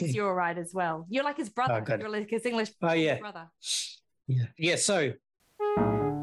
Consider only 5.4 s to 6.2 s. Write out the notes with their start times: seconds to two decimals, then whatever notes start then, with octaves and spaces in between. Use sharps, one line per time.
5.59 G#4
5.77 B1 A2
6.00 D3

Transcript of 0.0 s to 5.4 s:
thinks you're all right as well. You're like his brother. good. You're like his English Oh yeah. brother. Yeah. Yeah. So